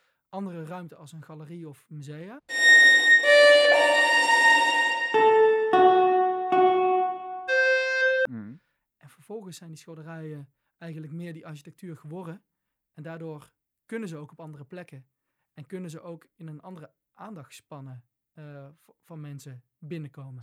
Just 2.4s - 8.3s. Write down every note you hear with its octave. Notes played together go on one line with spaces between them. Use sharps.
A#6
D5
A#5
A4
F#4
F#4
C5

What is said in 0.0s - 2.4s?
andere ruimte als een galerie of musea.